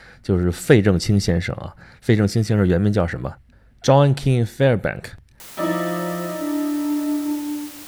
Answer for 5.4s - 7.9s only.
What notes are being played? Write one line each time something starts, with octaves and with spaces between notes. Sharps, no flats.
F3 D#4 E4 D5
D4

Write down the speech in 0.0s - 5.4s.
就是费正清先生啊。费正清先生原名叫什么？John King Fairbank。